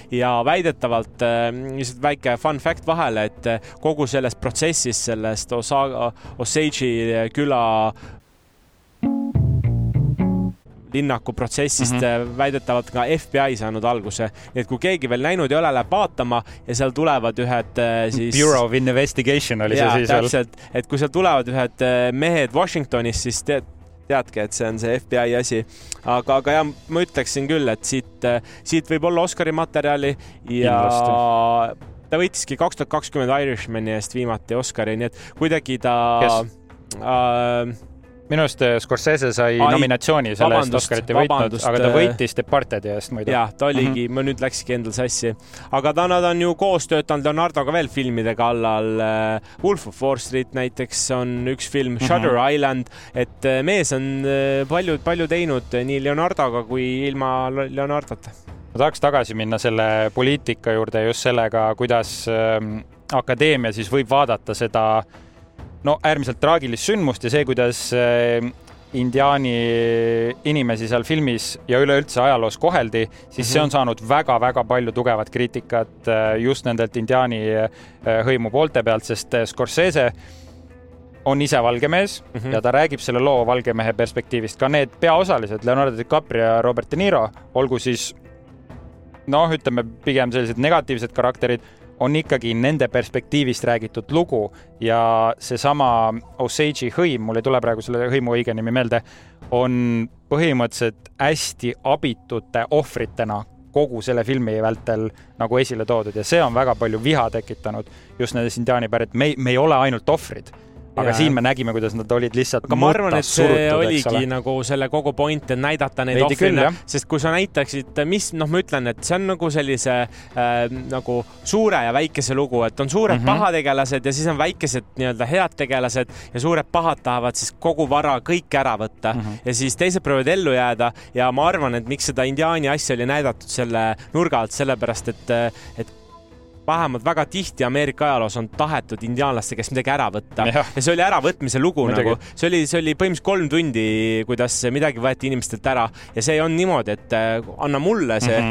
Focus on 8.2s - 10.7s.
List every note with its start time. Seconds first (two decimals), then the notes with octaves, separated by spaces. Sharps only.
9.03 A#3 C#4
9.35 D#2 A2 C3 D#3
9.64 A#1 A#2
9.94 A#1 B2 D3
10.18 A1 F#3 G3 C#4